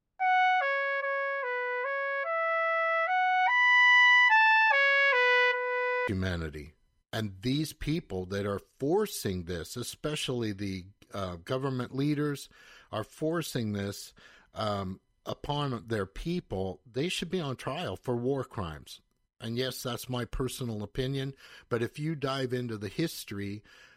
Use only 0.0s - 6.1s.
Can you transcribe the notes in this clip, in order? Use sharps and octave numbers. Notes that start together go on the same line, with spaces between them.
F#5
C#5
C#5
B4
C#5
E5
F#5
B5
A5
C#5
B4
B4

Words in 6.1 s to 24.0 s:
humanity. And these people that are forcing this, especially the uh, government leaders, are forcing this um, upon their people, they should be on trial for war crimes. And yes, that's my personal opinion. But if you dive into the history,